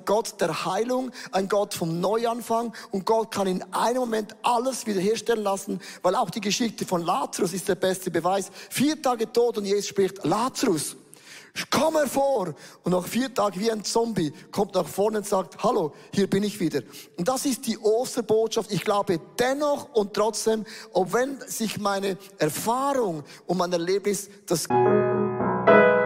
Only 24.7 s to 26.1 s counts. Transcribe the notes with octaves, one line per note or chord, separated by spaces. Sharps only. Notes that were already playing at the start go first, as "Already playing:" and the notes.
Already playing: B2 G#5
G#3
G#3
B1
G#3 B4 E5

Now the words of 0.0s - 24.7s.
Gott der Heilung, ein Gott vom Neuanfang und Gott kann in einem Moment alles wiederherstellen lassen, weil auch die Geschichte von Lazarus ist der beste Beweis. Vier Tage tot und Jesus spricht, Lazarus, komm hervor. Und nach vier Tagen wie ein Zombie kommt nach vorne und sagt, hallo, hier bin ich wieder. Und das ist die Osterbotschaft. Ich glaube dennoch und trotzdem, ob wenn sich meine Erfahrung und mein Erlebnis das